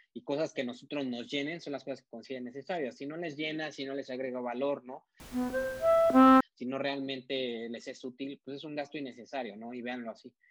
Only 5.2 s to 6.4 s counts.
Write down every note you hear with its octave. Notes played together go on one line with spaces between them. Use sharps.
B3
C5
E5
C4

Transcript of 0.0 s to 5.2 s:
Y cosas que nosotros nos llenen son las cosas que consideren necesarias. Si no les llena, si no les agrega valor, ¿no?